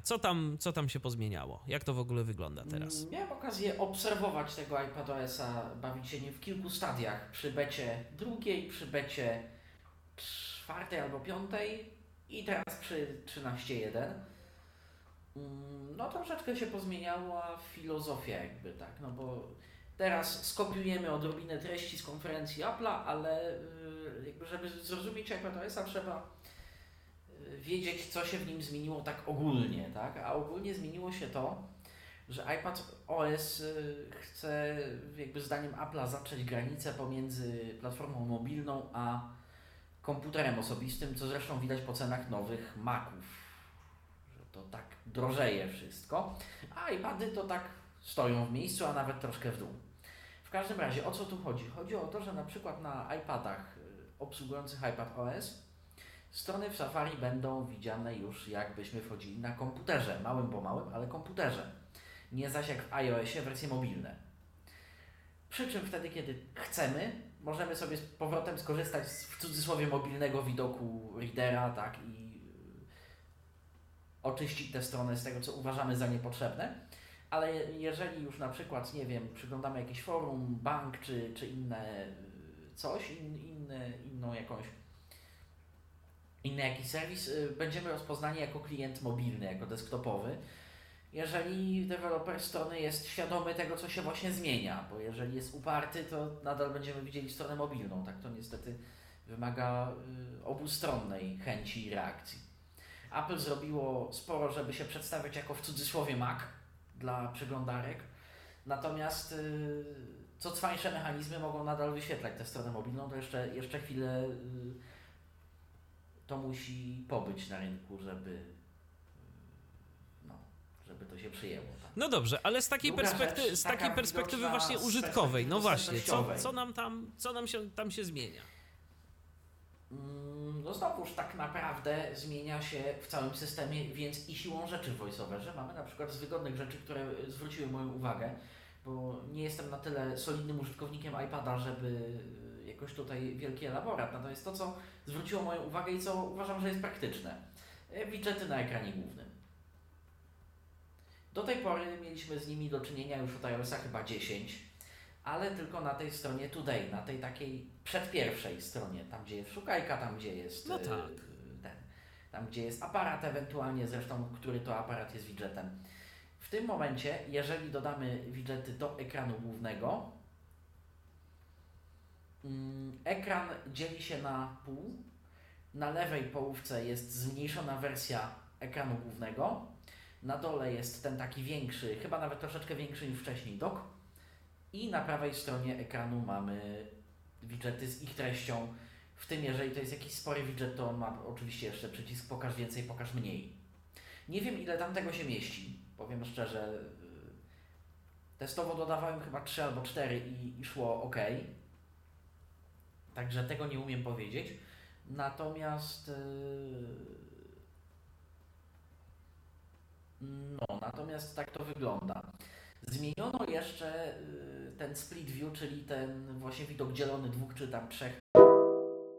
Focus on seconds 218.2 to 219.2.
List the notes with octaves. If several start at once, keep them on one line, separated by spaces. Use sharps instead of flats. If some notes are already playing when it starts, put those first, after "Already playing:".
E4 G4 B4 D#5